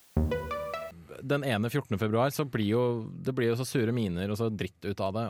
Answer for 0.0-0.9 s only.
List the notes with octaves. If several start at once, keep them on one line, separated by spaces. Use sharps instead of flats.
D#2
B4
D5
E5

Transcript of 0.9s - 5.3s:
den ene 14. februar, så blir jo det blir jo så sure miner og så dritt ut av det.